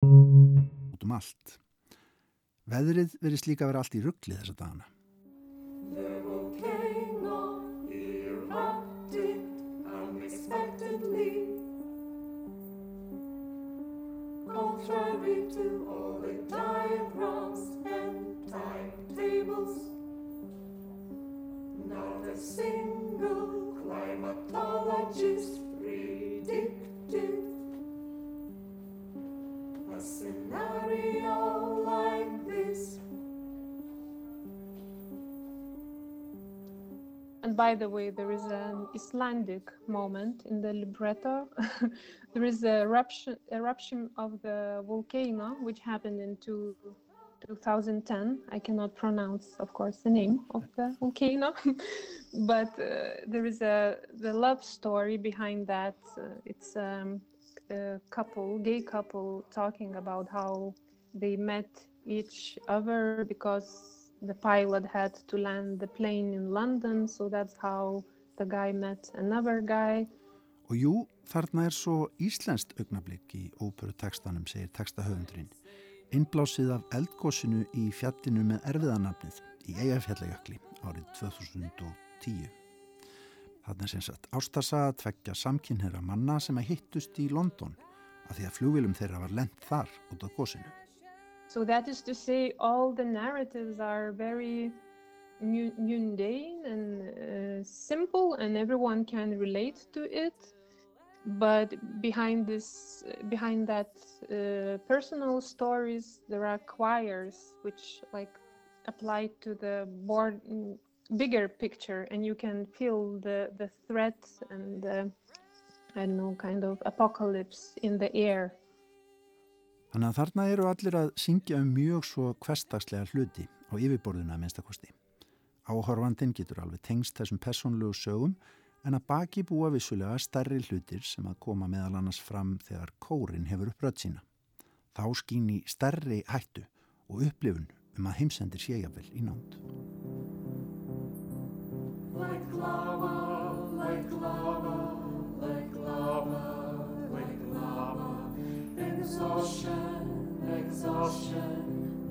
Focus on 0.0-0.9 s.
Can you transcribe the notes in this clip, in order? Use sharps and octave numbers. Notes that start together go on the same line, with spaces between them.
C#3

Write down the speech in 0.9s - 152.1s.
út um allt. Veðrið verðist líka vera allt í ruggli þessa dagana. Contrary to all the diagrams and timetables, not a single climatologist And by the way, there is an Icelandic moment in the libretto. there is a eruption, eruption of the volcano, which happened in two, 2010. I cannot pronounce, of course, the name of the volcano, but uh, there is a the love story behind that. Uh, it's um, a couple, gay couple, talking about how they met each other because the pilot had to land the plane in London, so that's how the guy met another guy. Og jú, þarna er svo íslenskt augnablík í óperu textanum, segir textahöfundurinn. Innblásið af eldgósinu í fjallinu með erfiðanafnið í Eyjafjallajökli árið 2010. Þarna er sem sagt ástarsaga tveggja samkynherra manna sem að hittust í London að því að flugvilum þeirra var lent þar út á gósinu. So that is to say, all the narratives are very mu- mundane and uh, simple, and everyone can relate to it. But behind this, behind that uh, personal stories, there are choirs which like apply to the board, bigger picture, and you can feel the the threat and the I don't know kind of apocalypse in the air. Þannig að þarna eru allir að syngja um mjög svo hverstagslega hluti á yfirborðuna að minnstakosti. Áhorfandin getur alveg tengst þessum personlegu sögum en að baki búa vissulega stærri hlutir sem að koma meðal annars fram þegar kórin hefur upp rödd sína. Þá skýn í stærri hættu og upplifun um að heimsendir séjafel í nátt. Lava, exhaustion,